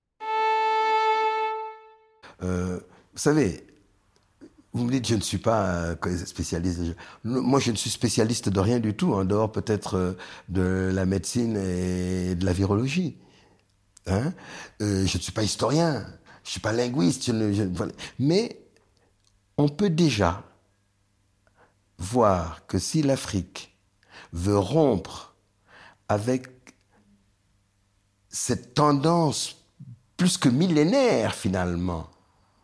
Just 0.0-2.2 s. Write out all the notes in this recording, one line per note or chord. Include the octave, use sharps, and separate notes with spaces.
A4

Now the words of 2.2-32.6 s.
vous savez, vous me dites, je ne suis pas spécialiste. Moi, je ne suis spécialiste de rien du tout, en dehors peut-être de la médecine et de la virologie. Hein? Je ne suis pas historien, je ne suis pas linguiste, mais on peut déjà voir que si l'Afrique veut rompre avec cette tendance plus que millénaire finalement